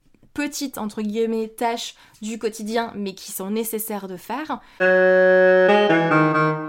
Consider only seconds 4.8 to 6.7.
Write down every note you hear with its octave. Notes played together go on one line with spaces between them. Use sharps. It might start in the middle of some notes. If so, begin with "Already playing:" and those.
F#3
G#3
E3
D#3
D#3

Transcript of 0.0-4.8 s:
petites, entre guillemets, tâches du quotidien, mais qui sont nécessaires de faire,